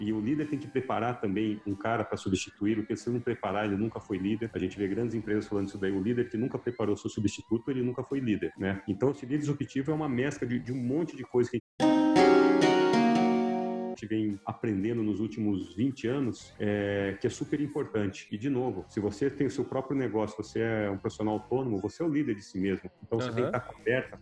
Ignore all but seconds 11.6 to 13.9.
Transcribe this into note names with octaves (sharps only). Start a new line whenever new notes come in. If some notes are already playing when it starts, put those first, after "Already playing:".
C4 D#4
F#3 C#4 G4 G#4
F#4 A#4 D#5 F#5
A#3
F#3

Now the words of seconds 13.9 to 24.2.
gente vem aprendendo nos últimos 20 anos, é, que é super importante. E, de novo, se você tem o seu próprio negócio, você é um profissional autônomo, você é o líder de si mesmo. Então, você uhum. tem que estar aberta.